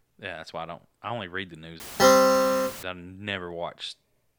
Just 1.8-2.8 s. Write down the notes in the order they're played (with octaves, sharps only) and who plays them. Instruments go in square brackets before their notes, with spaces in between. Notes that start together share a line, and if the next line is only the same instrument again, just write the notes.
[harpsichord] G3 C4